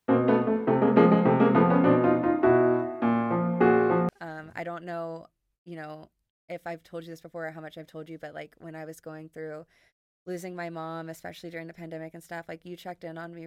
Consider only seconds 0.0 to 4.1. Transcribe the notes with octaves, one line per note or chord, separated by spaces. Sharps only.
B2 A#3 C4
A3 B3
A3
C3 A3
G#3 A#3
F3 G#3 A#3
G#3
C3 A3
G#3 A#3
F3 A3 B3
B3 C#4
B2 C4 D4
D#4 F4
D#4 F4
B2 E4 F#4
A#2
F3
A#2 F#4 G#4
F3